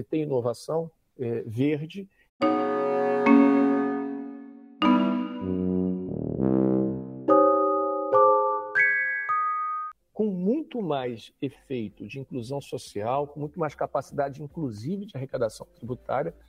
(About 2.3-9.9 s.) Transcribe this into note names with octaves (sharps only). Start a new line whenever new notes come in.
C#3 F#3 B3 D#4 C#5
A#3 C#4
E3 G3 B3 D#4
F#2
D#1
C2
D#4 G4 C5 C#5 G#5 D#6
G#4 C5 A5 D6
G6 G#6 B6 C#7
D#6